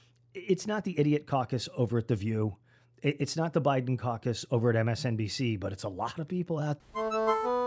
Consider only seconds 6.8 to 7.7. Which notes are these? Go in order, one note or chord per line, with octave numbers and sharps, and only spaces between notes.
A3 C6
A3 E6
A4 C6
B3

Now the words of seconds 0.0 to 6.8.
it's not the idiot caucus over at The View it's not the Biden caucus over at MSNBC, but it's a lot of people out